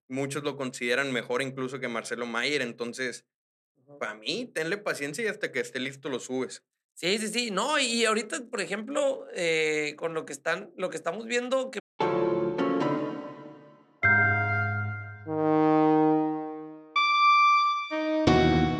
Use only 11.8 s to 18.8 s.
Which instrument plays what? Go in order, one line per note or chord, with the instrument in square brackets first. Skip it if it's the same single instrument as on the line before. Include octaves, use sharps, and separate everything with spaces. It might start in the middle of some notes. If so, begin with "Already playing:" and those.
[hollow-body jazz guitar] D2 A2 F3 F#3 A4
F3 F#3 A3 A#3 C#4
B2 D3 D#4 B5
[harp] G#2 [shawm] F5 [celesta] G6 C7
[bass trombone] D#3
[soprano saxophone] D6
D#4
[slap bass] D#2 B2 E3 [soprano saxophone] F#4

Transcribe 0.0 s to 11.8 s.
Muchos lo consideran mejor incluso que Marcelo Mayer. Entonces, para mí, tenle paciencia y hasta que esté listo lo subes. Sí, sí, sí. No, y ahorita, por ejemplo, eh, con lo que están, lo que estamos viendo, que